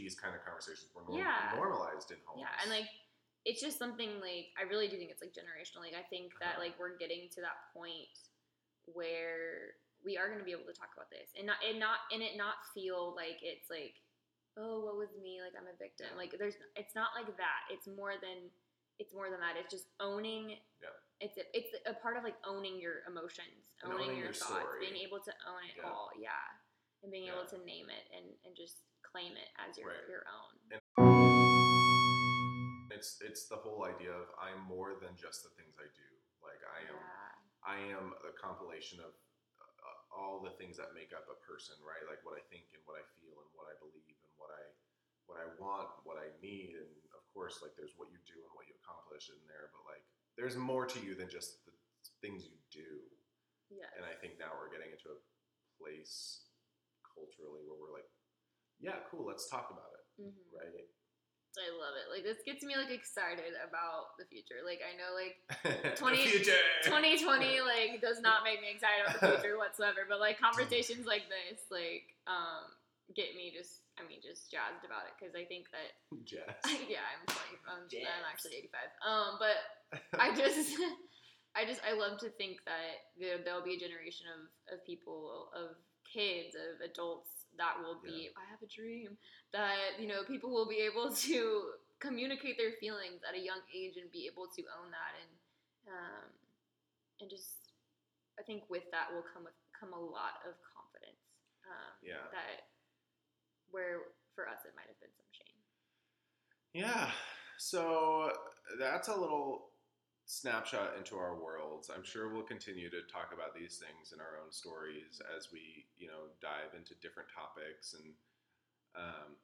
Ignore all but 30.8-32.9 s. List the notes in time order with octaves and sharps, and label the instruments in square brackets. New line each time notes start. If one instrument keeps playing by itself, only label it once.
[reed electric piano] F#2 B2 B3 [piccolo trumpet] C#6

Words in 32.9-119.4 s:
it's it's the whole idea of I'm more than just the things I do. Like I am Yeah. I am a compilation of uh, all the things that make up a person, right? Like what I think and what I feel and what I believe and what I what I want, what I need, and of course, like there's what you do and what you accomplish in there. But like there's more to you than just the things you do. Yes. And I think now we're getting into a place culturally where we're like, yeah, cool, let's talk about it, Mhm. right? I love it. Like this gets me like excited about the future. Like I know like the 20 2020 like does not make me excited about the future whatsoever. But like conversations like this like um get me just I mean just jazzed about it because I think that Jazz. yeah I'm 20 I'm, I'm actually 85. Um but I just I just I love to think that there, there'll be a generation of, of people of kids of adults that will be I have a dream that you know people will be able to communicate their feelings at a young age and be able to own that and um, and just I think with that will come with come a lot of confidence um, Yeah. that where for us it might have been some shame Yeah. So that's a little snapshot into our worlds. I'm sure we'll continue to talk about these things in our own stories as we, you know, dive into different topics and um,